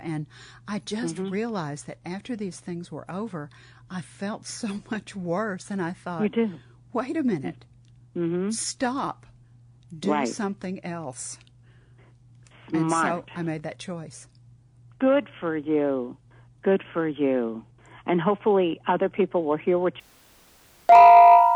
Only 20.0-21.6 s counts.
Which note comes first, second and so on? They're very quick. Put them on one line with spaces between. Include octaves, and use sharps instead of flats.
F5 A#5 B5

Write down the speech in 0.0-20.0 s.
And I just mm-hmm. realized that after these things were over, I felt so much worse. And I thought, wait a minute. Mm-hmm. Stop. Do right. something else. Smart. And so I made that choice. Good for you. Good for you and hopefully other people will hear what